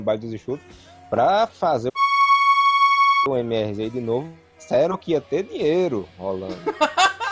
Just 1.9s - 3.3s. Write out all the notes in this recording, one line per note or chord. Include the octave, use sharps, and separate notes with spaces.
C#6